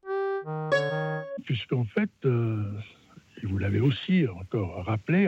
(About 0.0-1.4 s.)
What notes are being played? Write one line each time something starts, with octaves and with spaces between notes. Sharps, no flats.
G4
D#3
D3 C#5
D#3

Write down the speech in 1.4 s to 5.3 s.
puisqu'en fait, euh, et vous l'avez aussi encore rappelé,